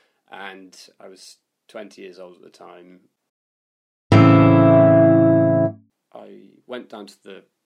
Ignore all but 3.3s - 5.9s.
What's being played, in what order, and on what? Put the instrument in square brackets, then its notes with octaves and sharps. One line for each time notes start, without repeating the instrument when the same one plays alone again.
[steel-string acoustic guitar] A2 C#3 E3 C4 E4